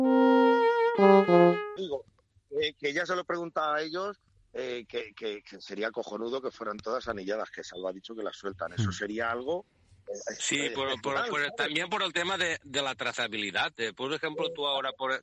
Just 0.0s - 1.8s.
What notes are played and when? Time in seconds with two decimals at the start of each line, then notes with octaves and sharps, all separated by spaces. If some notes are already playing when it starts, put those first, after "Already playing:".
Already playing: C4
0.08 A#4
0.98 G3 G#4
1.28 F3 G#4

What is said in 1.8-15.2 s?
digo, que, que ya se lo pregunta a ellos, eh, que, que- que sería cojonudo que fueran todas anilladas, que Salva ha dicho que las sueltan. Eso sería algo... eh, Sí, eh, por, también por el tema de, de la trazabilidad. Por ejemplo, tú ahora, por,